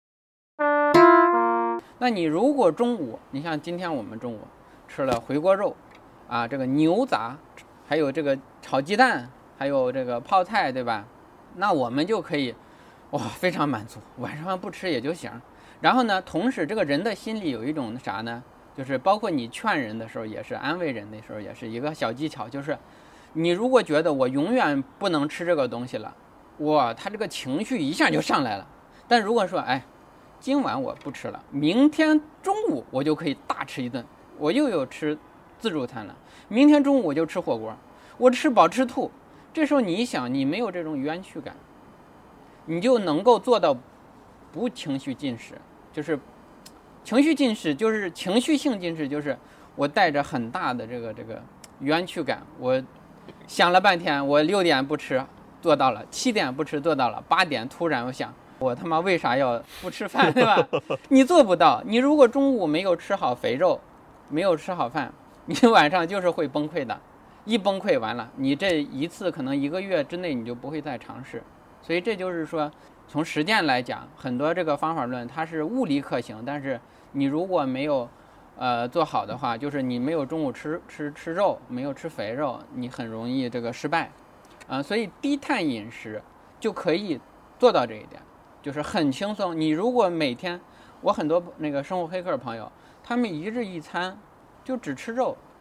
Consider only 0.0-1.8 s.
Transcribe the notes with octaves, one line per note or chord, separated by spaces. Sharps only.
D4
E4 F4
A#3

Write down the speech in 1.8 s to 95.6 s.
那你如果中午，你像今天我们中午吃了回锅肉，啊，这个牛杂，还有这个炒鸡蛋，还有这个泡菜，对吧？那我们就可以，哇，非常满足，晚上不吃也就行。然后呢，同时这个人的心里有一种啥呢？就是包括你劝人的时候，也是安慰人的时候，也是一个小技巧，就是你如果觉得我永远不能吃这个东西了。哇，他这个情绪一下就上来了。但如果说，哎，今晚我不吃了，明天中午我就可以大吃一顿，我又有吃自助餐了。明天中午我就吃火锅，我吃饱吃吐，这时候你想，你没有这种冤屈感，你就能够做到不情绪进食，就是情绪进食，就是情绪性进食，就是我带着很大的这个这个冤屈感，我想了半天，我六点不吃做到了，七点不吃做到了，八点突然我想，我他妈为啥要不吃饭， 对吧？你做不到，你如果中午没有吃好肥肉，没有吃好饭，你晚上就是会崩溃的。一崩溃完了，你这一次可能一个月之内你就不会再尝试，所以这就是说，从实践来讲，很多这个方法论它是物理可行，但是你如果没有，呃，做好的话，就是你没有中午吃吃吃肉，没有吃肥肉，你很容易这个失败，啊，所以低碳饮食就可以做到这一点，就是很轻松。你如果每天，我很多那个生活黑客朋友，他们一日一餐就只吃肉，